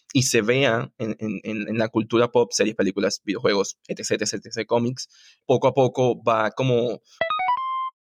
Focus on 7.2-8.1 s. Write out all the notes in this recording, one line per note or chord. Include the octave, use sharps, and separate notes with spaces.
E5
D#6
F#5
B5
C6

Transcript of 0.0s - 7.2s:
y se vea en, en, la cultura pop, series, películas, videojuegos, etc., etc., etc., cómics, poco a poco va como,